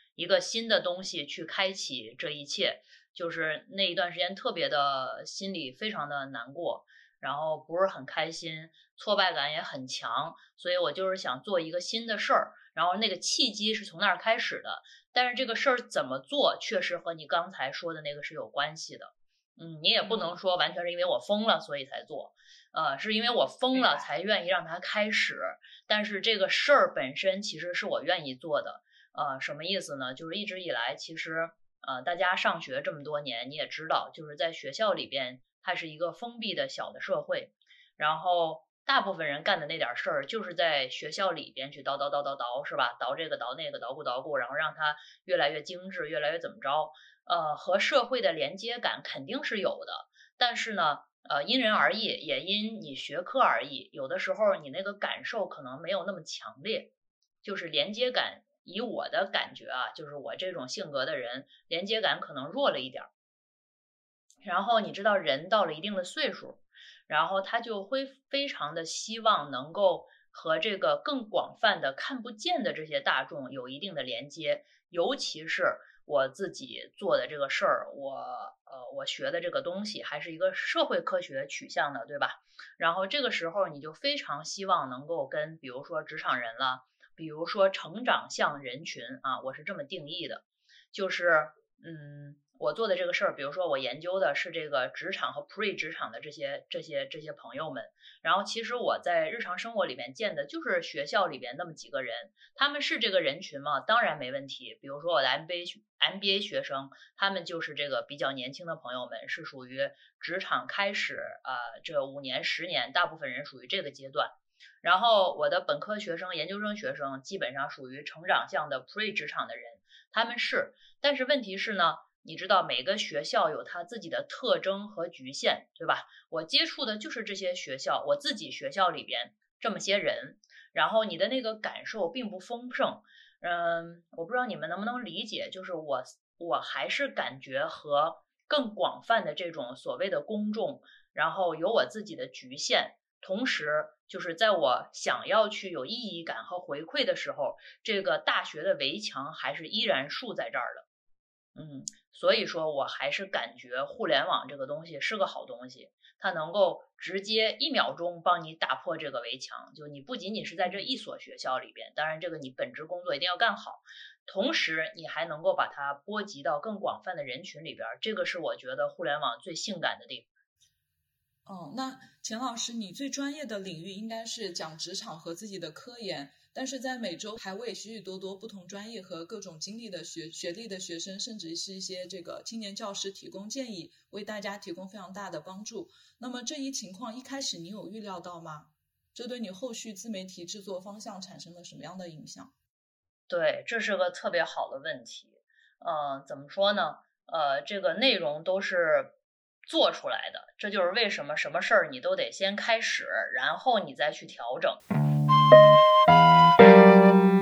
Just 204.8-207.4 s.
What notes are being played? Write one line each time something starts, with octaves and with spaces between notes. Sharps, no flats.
D2 G2
C6
D#5
E2 F5 B5
F#3 G3 A#4 C5 D5 F5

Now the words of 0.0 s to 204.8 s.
一个新的东西去开启这一切。就是那一段时间特别的心里非常的难过。然后不是很开心，挫败感也很强，所以我就是想做一个新的事儿，然后那个契机是从那儿开始的。但是这个事儿怎么做，确实和你刚才说的那个是有关系的。嗯，你也不能说完全是因为我疯了所以才做，呃，是因为我疯了才愿意让它开始。但是这个事儿本身其实是我愿意做的，呃，什么意思呢？就是一直以来，其实呃，大家上学这么多年，你也知道，就是在学校里边，它是一个封闭的小的社会，然后大部分人干的那点事儿，就是在学校里边去叨叨叨叨叨，是吧？叨这个叨那个，捣鼓捣鼓，然后让它越来越精致，越来越怎么着？呃，和社会的连接感肯定是有的，但是呢，呃，因人而异，也因你学科而异。有的时候你那个感受可能没有那么强烈，就是连接感。以我的感觉啊，就是我这种性格的人，连接感可能弱了一点儿。然后你知道，人到了一定的岁数，然后他就会非常的希望能够和这个更广泛的看不见的这些大众有一定的连接，尤其是。我自己做的这个事儿，我呃，我学的这个东西还是一个社会科学取向的，对吧？然后这个时候你就非常希望能够跟，比如说职场人了，比如说成长向人群啊，我是这么定义的，就是嗯。我做的这个事儿，比如说我研究的是这个职场和 pre 职场的这些这些这些朋友们，然后其实我在日常生活里面见的就是学校里边那么几个人，他们是这个人群吗？当然没问题。比如说我的 MBA MBA 学生，他们就是这个比较年轻的朋友们，是属于职场开始啊这五年十年，大部分人属于这个阶段。然后我的本科学生、研究生学生基本上属于成长向的 pre 职场的人，他们是，但是问题是呢？你知道每个学校有它自己的特征和局限，对吧？我接触的就是这些学校，我自己学校里边这么些人，然后你的那个感受并不丰盛。嗯，我不知道你们能不能理解，就是我我还是感觉和更广泛的这种所谓的公众，然后有我自己的局限，同时就是在我想要去有意义感和回馈的时候，这个大学的围墙还是依然竖在这儿的。嗯，所以说我还是感觉互联网这个东西是个好东西，它能够直接一秒钟帮你打破这个围墙。就你不仅仅是在这一所学校里边，当然这个你本职工作一定要干好，同时你还能够把它波及到更广泛的人群里边，这个是我觉得互联网最性感的地方。哦，那钱老师，你最专业的领域应该是讲职场和自己的科研。但是在每周还为许许多多不同专业和各种经历的学学历的学生，甚至是一些这个青年教师提供建议，为大家提供非常大的帮助。那么这一情况一开始你有预料到吗？这对你后续自媒体制作方向产生了什么样的影响？对，这是个特别好的问题。嗯，怎么说呢？呃，这个内容都是做出来的，这就是为什么什么事儿你都得先开始，然后你再去调整。